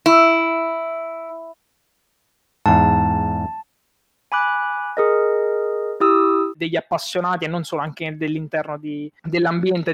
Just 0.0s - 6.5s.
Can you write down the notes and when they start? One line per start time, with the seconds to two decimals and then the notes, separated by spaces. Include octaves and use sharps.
0.06 E4
2.66 E2 G#2 A5
4.32 G#5 B5 D6 F#6
4.97 G#4 A#4 D#5
6.00 E4 G4 D#6 E6